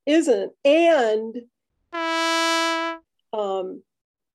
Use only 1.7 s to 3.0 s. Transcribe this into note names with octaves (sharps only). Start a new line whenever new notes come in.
E4